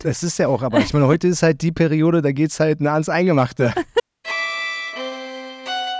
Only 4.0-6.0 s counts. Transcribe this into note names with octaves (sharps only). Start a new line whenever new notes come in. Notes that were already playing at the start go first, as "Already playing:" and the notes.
E5 D6
C4
F#5